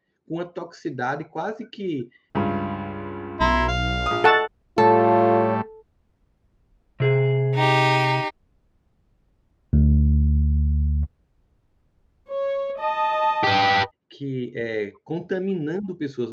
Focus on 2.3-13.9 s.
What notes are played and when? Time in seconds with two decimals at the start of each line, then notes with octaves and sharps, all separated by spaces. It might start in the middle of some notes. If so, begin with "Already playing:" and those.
2.35 C#2 G2
3.40 B1 E4 A#5 C6
3.68 F5
4.06 A#1 D#6
4.24 A4 D#5 F#5 A5 C#6
4.78 A2 G3 A3 F4 A4 C#5
7.00 C3 G#4
7.54 D#4 G4
9.73 D2
12.27 C#5
12.79 D#5 A5
13.44 G4 B4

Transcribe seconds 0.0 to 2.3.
com uma toxicidade quase que